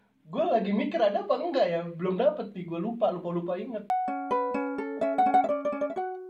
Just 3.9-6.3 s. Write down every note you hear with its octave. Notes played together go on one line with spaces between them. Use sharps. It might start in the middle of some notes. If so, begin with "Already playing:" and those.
Already playing: F#5
C#4
B4
C#4
A4
C#4 E5
F#5
C#4
F#5
E5
C#4 D5
D5
C#4
D5
E5
F#4 F#5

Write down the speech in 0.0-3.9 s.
Gue lagi mikir ada apa enggak ya? Belum dapet nih, gue lupa, lupa lupa inget.